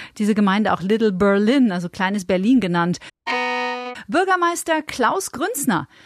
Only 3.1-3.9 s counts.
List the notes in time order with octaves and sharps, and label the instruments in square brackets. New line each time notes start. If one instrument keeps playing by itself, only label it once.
[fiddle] B3 [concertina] A#5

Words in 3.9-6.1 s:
Bürgermeister Klaus Grünzner,